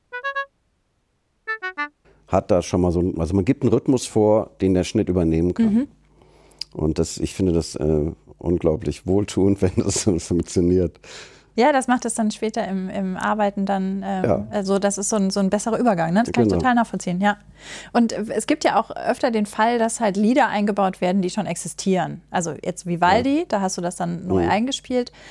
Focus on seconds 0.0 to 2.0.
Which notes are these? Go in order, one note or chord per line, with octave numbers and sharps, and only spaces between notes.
B4
C#5
C#5
A4
F#4
D4